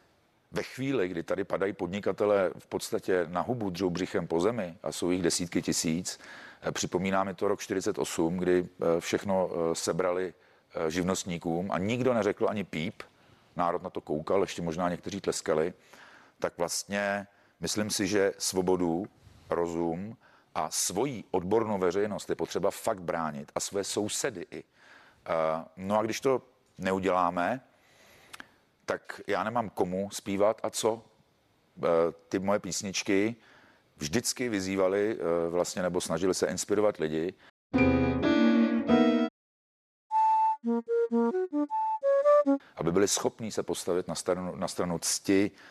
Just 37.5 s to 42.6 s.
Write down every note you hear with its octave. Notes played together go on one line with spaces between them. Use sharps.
E2 C3 B3 C4 G#4 D7
A#3 C#4 D4 E4
A#3 B3 D#4 A#4 E5
A5
A#3
A#4
A#3
F#4
D4
A5
C#5
D5
C#4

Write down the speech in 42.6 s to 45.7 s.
aby byli schopní se postavit na stranu, na stranu cti,